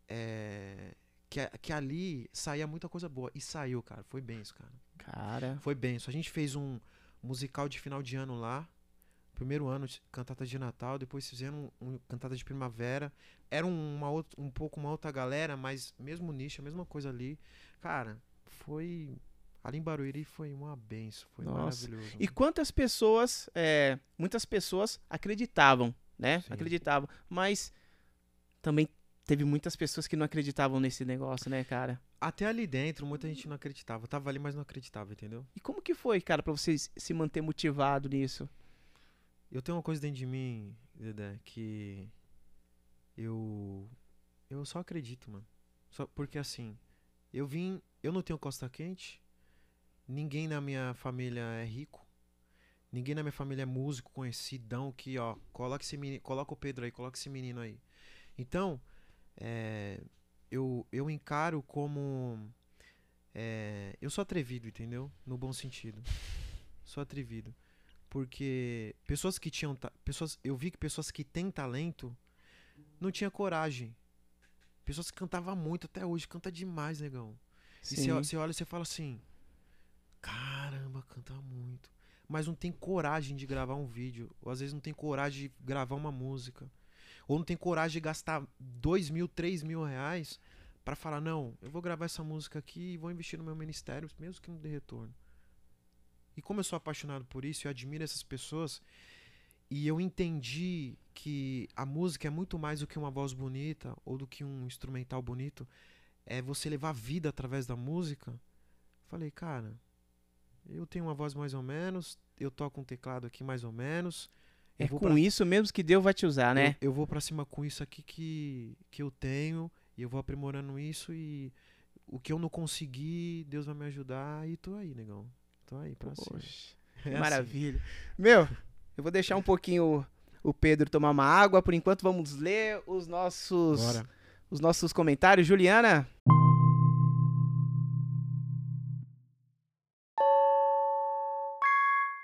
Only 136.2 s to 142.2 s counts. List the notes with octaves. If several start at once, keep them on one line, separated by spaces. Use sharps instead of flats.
B2 D#3 C6
C#5 A5
C#6 G#6 C7